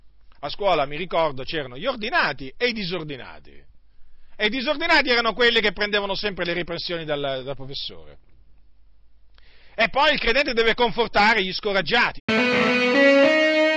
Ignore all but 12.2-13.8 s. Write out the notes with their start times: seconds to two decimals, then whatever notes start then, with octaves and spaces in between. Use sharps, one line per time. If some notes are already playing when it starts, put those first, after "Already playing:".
12.29 A3
12.38 B3
12.52 G#3
12.60 A3
12.67 B3
12.95 C#4
13.23 D#4